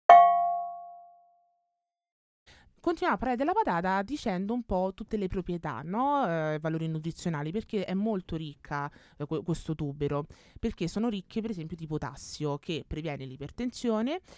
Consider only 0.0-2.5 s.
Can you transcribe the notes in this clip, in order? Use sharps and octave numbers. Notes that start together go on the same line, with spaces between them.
F5 G5 C#6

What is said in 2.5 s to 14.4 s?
Continuiamo a parlare della patata dicendo un po' tutte le proprietà, no? eh, valori nutrizionali, perché è molto ricca eh, questo tubero, perché sono ricche per esempio di potassio che previene l'ipertensione,